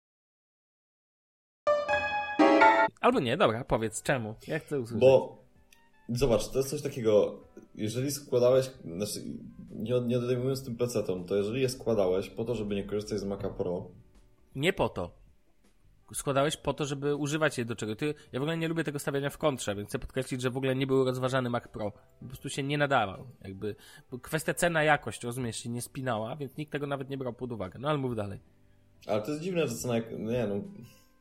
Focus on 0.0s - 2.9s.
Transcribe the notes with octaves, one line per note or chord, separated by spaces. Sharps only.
D5
G#5 G#6
D#4 E4 G4 G#4 C#5
E5 A5 F6 A#6 C#7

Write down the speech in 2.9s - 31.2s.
albo nie, dobra, powiedz czemu. Ja chcę usłyszeć. Bo zobacz, to jest coś takiego, jeżeli składałeś, znaczy nie, nie odejmując tym pecetom, to jeżeli je składałeś po to, żeby nie korzystać z Maca Pro, Nie po to. Składałeś po to, żeby używać je do czego. Ty, ja w ogóle nie lubię tego stawiania w kontrze, więc chcę podkreślić, że w ogóle nie był rozważany Mac Pro. Po prostu się nie nadawał. Jakby, kwestia cena-jakość, rozumiesz, się nie spinała, więc nikt tego nawet nie brał pod uwagę. No ale mów dalej. ale to jest dziwne, że cena, nie no,